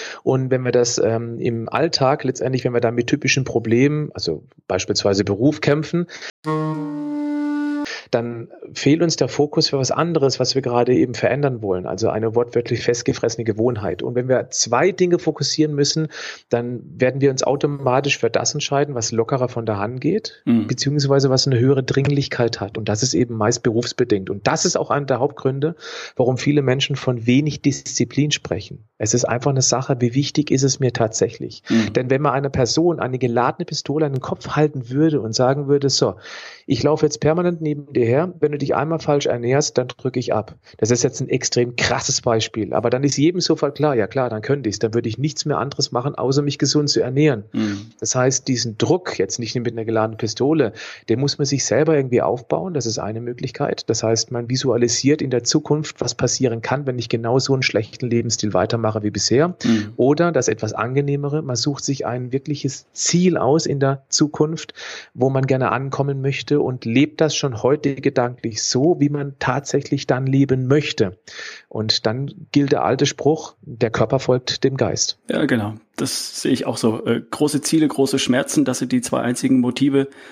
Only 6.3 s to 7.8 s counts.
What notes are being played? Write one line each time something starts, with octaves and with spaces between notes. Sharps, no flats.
D#3
D4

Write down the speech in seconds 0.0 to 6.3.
Und wenn wir das ähm, im Alltag letztendlich, wenn wir da mit typischen Problemen, also beispielsweise Beruf kämpfen,